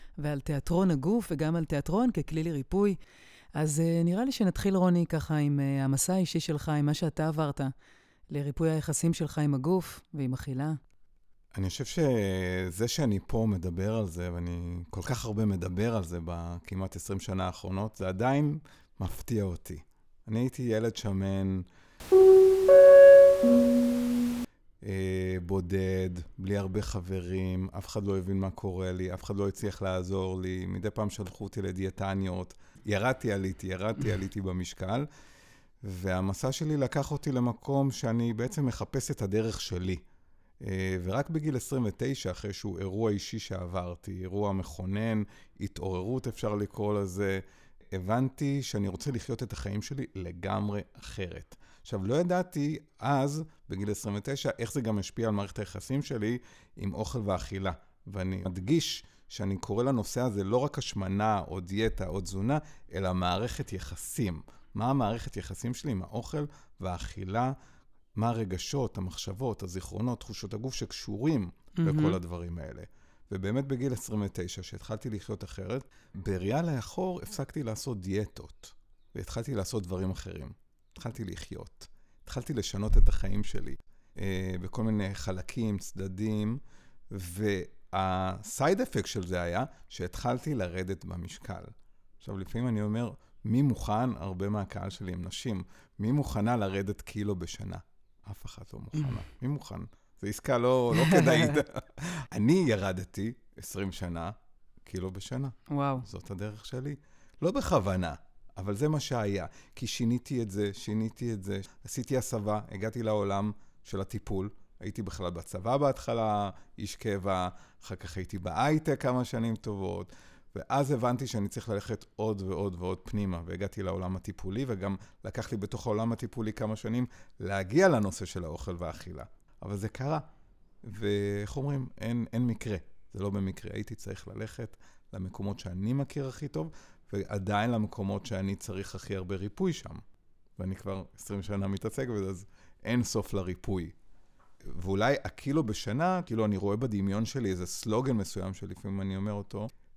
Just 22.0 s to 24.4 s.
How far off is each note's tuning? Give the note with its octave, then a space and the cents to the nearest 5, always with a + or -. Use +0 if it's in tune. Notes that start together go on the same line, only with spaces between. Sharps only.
F#4 +45
C#5 +5
B3 -30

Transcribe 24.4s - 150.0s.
אה, בודד, בלי הרבה חברים, אף אחד לא הבין מה קורה לי, אף אחד לא הצליח לעזור לי, מדי פעם שלחו אותי לדיאטניות. ירדתי, עליתי, ירדתי, עליתי במשקל, והמסע שלי לקח אותי למקום שאני בעצם מחפש את הדרך שלי. אה, ורק בגיל 29, אחרי איזשהו אירוע אישי שעברתי, אירוע מכונן, התעוררות אפשר לקרוא לזה, הבנתי שאני רוצה לחיות את החיים שלי לגמרי אחרת. עכשיו, לא ידעתי אז, בגיל 29, איך זה גם השפיע על מערכת היחסים שלי עם אוכל ואכילה. ואני מדגיש שאני קורא לנושא הזה לא רק השמנה או דיאטה או תזונה, אלא מערכת יחסים. מה המערכת יחסים שלי עם האוכל והאכילה, מה הרגשות, המחשבות, הזיכרונות, תחושות הגוף שקשורים mm-hmm. לכל הדברים האלה. ובאמת בגיל 29, שהתחלתי לחיות אחרת, בראייה לאחור הפסקתי לעשות דיאטות, והתחלתי לעשות דברים אחרים. התחלתי לחיות. התחלתי לשנות את החיים שלי אה, בכל מיני חלקים, צדדים, והסייד אפקט של זה היה שהתחלתי לרדת במשקל. עכשיו, לפעמים אני אומר, מי מוכן, הרבה מהקהל שלי הם נשים, מי מוכנה לרדת קילו בשנה? אף אחד לא מוכנה. מי מוכן? זו עסקה לא, לא כדאית. אני ירדתי 20 שנה, קילו בשנה. וואו. זאת הדרך שלי. לא בכוונה, אבל זה מה שהיה. כי שיניתי את זה, שיניתי את זה. עשיתי הסבה, הגעתי לעולם של הטיפול. הייתי בכלל בצבא בהתחלה, איש קבע, אחר כך הייתי בהייטק כמה שנים טובות, ואז הבנתי שאני צריך ללכת עוד ועוד ועוד פנימה, והגעתי לעולם הטיפולי, וגם לקח לי בתוך העולם הטיפולי כמה שנים להגיע לנושא של האוכל והאכילה. אבל זה קרה, ואיך אומרים, אין, אין מקרה, זה לא במקרה. הייתי צריך ללכת למקומות שאני מכיר הכי טוב, ועדיין למקומות שאני צריך הכי הרבה ריפוי שם. ואני כבר 20 שנה מתעסק בזה, אז אין סוף לריפוי. ואולי הקילו בשנה, כאילו אני רואה בדמיון שלי איזה סלוגן מסוים שלפעמים אני אומר אותו,